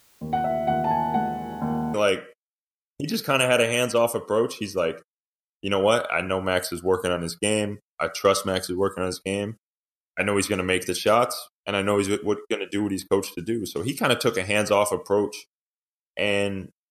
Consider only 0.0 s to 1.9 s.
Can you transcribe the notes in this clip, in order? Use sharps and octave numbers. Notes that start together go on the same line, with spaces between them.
D#2
F#5
E5
D#2 F#5
A5
G#5
G#3 F#5
D#2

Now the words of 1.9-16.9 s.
Like he just kind of had a hands off approach. He's like, you know what? I know Max is working on his game. I trust Max is working on his game. I know he's going to make the shots, and I know he's going to do what he's coached to do. So he kind of took a hands off approach and